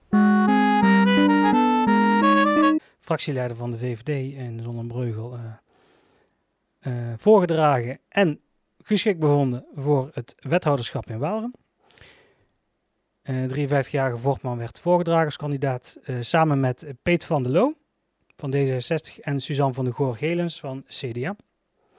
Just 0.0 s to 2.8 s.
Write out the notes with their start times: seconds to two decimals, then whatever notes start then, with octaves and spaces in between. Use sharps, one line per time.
0.13 G#3 F#4
0.47 C4 G#4
0.82 G3 A#4
1.06 B4
1.17 D4
1.28 A#4
1.44 G#4
1.53 B3 A4
1.87 G#3 A#4
2.21 D#4 C#5
2.35 C#5
2.45 D5
2.56 D#4
2.62 C#5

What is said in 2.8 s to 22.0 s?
fractieleider van de VVD in Zonnebreugel, uh, voorgedragen en geschikt bevonden voor het wethouderschap in Waalre. 53-jarige Fortman werd voorgedragen als kandidaat samen met Peter van der Loo van D66 en Suzanne van de Goor-Gelens van CDA.